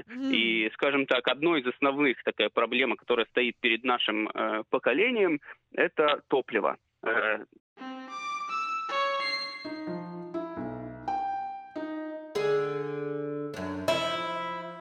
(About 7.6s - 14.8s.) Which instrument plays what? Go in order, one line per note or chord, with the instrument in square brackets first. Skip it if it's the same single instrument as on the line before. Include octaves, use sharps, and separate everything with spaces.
[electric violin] C4
D6
E6
C#5
C7
[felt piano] D#4
F3
E4
B1
G5
D#4
[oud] D3 G#4
F#2 D4
[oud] F3 [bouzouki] E4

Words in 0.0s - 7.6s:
Мгм. И, скажем так, одной из основных такая проблема, которая стоит перед нашим э, поколением, это топливо. Э,